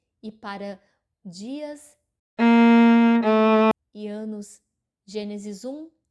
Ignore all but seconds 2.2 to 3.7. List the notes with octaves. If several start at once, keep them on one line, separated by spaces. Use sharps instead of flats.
A#3
A3